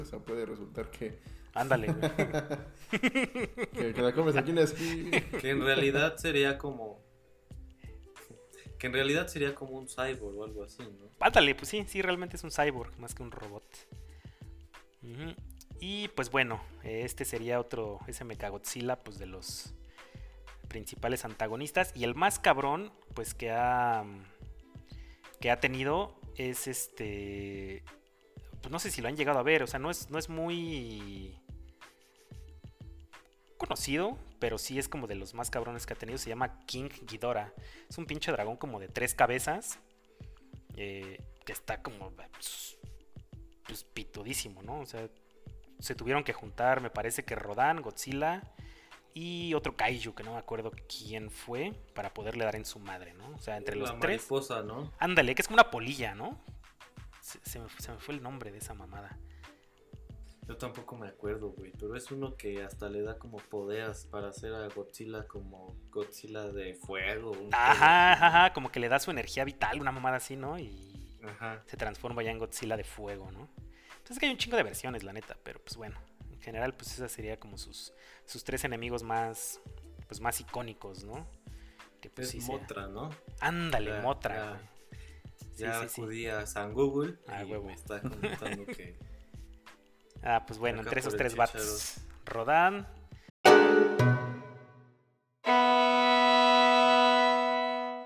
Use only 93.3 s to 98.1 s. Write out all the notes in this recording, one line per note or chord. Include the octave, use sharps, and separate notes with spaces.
G#3 A3 D4 F#4 A#4 F#5
B2
B3 E5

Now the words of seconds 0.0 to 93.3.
O sea, puede resultar que... Ándale, güey. que, que la comes aquí en la Que en realidad sería como que en realidad sería como un cyborg o algo así, ¿no? Ándale, pues sí, sí, realmente es un cyborg más que un robot. Y pues bueno, este sería otro, ese Mechagodzilla, pues de los principales antagonistas. Y el más cabrón, pues que ha, que ha tenido es este... Pues no sé si lo han llegado a ver, o sea, no es, no es muy conocido, pero sí es como de los más cabrones que ha tenido. Se llama King Ghidorah. Es un pinche dragón como de tres cabezas. Eh, que está como. Pues, pues, pitudísimo, ¿no? O sea, se tuvieron que juntar, me parece que Rodan, Godzilla y otro kaiju, que no me acuerdo quién fue, para poderle dar en su madre, ¿no? O sea, entre los La tres. mariposa, ¿no? Ándale, que es como una polilla, ¿no? se me fue el nombre de esa mamada. Yo tampoco me acuerdo, güey, pero es uno que hasta le da como poderes para hacer a Godzilla como Godzilla de fuego. Ajá, ajá, como que le da su energía vital, una mamada así, ¿no? Y se transforma ya en Godzilla de fuego, ¿no? Entonces es que hay un chingo de versiones, la neta, pero pues bueno, en general pues esa sería como sus, sus tres enemigos más, pues más icónicos, ¿no? Que pues, es Motra, ¿no? Ándale, Motra. Ya, acudí a San Google ah, y me está comentando que Ah, pues bueno, entre esos tres bats, Rodan,